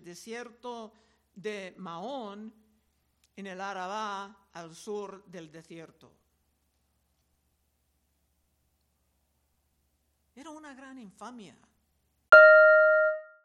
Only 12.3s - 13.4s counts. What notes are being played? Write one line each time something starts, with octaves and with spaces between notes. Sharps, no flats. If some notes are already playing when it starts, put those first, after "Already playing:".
D#5 F6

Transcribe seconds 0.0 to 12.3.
desierto de Maón, en el Arabá, al sur del desierto. Era una gran infamia.